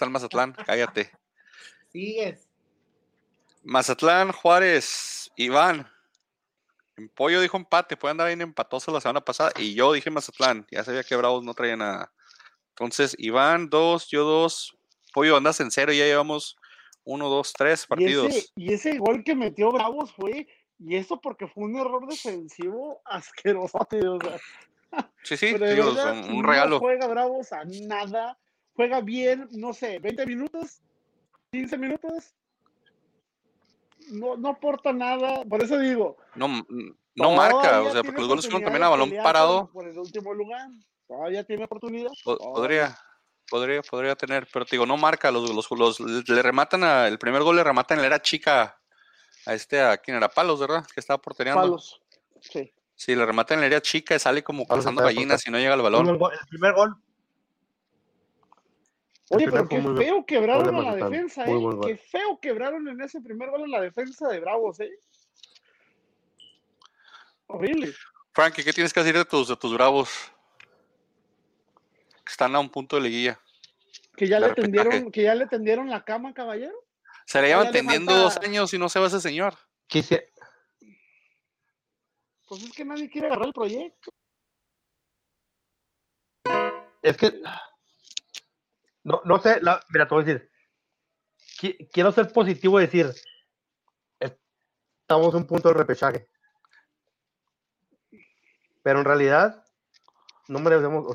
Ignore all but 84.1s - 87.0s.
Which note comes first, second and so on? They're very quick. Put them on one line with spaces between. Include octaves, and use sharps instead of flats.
B4 F4 G#3